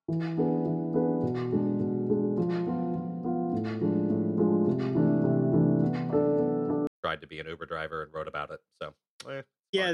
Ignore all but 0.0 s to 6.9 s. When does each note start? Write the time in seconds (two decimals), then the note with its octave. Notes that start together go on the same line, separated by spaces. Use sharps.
0.08 E3
0.37 B3 D4 G#4 B4
0.66 E3
0.94 B3 D4 G#4 B4
1.23 B2
1.52 G#3 D4 G#4
1.80 B2
2.09 G#3 D4 G#4
2.37 F3
2.67 B3 F4
2.95 F3
3.24 B3 F4
3.53 A2
3.81 F3 G#3 D4
4.10 A2
4.38 F3 G#3 D4
4.67 C3
4.95 E3 A3 D4
5.24 C3
5.53 E3 A3 D4
5.82 B3
6.10 D4 A4 D5
6.38 B3
6.68 D4 A4 D5